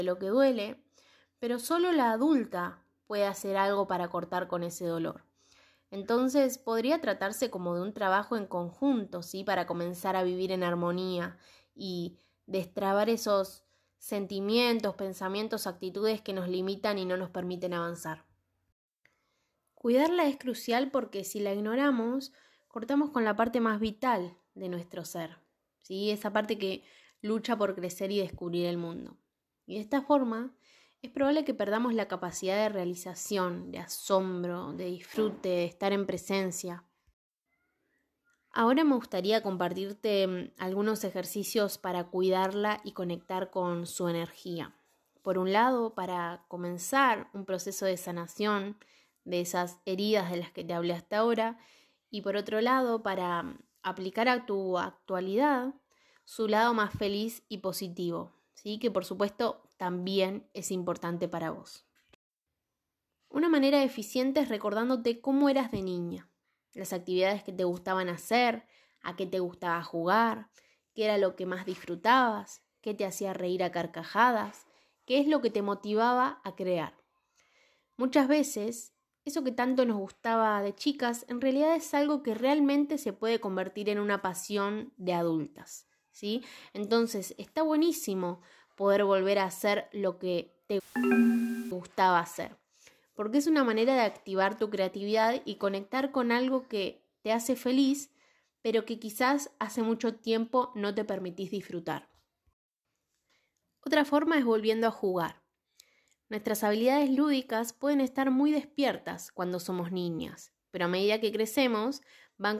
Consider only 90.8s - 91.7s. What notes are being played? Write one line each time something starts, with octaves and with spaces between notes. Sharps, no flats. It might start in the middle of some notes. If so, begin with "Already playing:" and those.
B3
G4
A#3